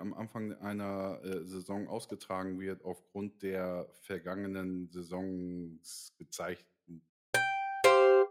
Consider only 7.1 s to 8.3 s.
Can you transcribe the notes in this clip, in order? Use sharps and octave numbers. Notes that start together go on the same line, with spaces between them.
G5
G4 C5 F5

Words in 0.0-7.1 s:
am Anfang einer äh, Saison ausgetragen wird, aufgrund der vergangenen Saisons gezeigten